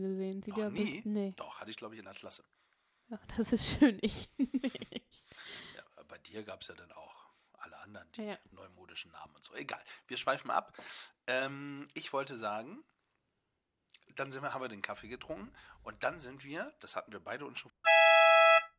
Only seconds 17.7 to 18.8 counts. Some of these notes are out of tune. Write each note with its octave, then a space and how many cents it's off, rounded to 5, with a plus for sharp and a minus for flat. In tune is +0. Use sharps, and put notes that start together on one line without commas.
E5 +0 G#5 +0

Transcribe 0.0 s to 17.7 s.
gesehen. Sieht Noch nie? Nee. Doch, hatte ich, glaube ich, in der Klasse. Ja, das ist schön. Ich nicht. Ja, bei dir gab es ja dann auch alle anderen, die Ja. neumodischen Namen und so. Egal, wir schweifen ab. Ähm, ich wollte sagen, dann sind wir, haben wir den Kaffee getrunken und dann sind wir, das hatten wir beide uns schon